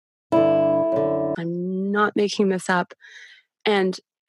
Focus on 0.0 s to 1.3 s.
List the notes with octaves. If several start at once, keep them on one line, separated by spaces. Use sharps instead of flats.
G2 D3 E4
F#2 D3